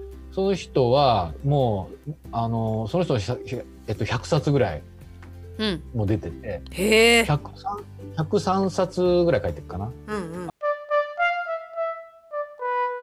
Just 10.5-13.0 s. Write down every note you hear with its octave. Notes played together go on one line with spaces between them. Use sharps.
D5
D5
F5
E5
E5
D5
B4